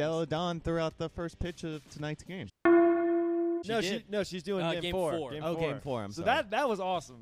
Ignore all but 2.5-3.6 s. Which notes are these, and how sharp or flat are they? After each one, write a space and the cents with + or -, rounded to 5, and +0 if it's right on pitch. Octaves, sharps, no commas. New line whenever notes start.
F4 -45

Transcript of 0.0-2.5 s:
Delle Donne threw out the first pitch of tonight's game.